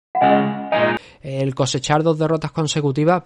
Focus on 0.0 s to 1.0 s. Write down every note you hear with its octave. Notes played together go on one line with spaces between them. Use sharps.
F#5
C#2 C#3 G#3 D#5 G#5
A#2 G#3 D#4 D#5 G#5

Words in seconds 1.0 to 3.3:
el cosechar dos derrotas consecutivas,